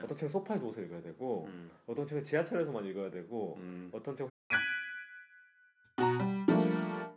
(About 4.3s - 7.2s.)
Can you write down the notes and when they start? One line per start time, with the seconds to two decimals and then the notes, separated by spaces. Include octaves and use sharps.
4.50 F#6 G#6 B6 D7 D#7
5.98 B2 F#4 A#5
6.19 G3
6.48 F3 G3 A3 A#3 D4